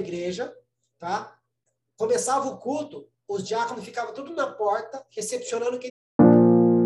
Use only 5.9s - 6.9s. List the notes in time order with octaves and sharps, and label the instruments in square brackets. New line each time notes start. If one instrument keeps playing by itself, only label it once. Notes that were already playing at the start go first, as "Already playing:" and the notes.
[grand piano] A#2 F3 D4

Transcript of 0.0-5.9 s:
igreja, tá? Começava o culto, os diáconos ficavam tudo na porta, recepcionando quem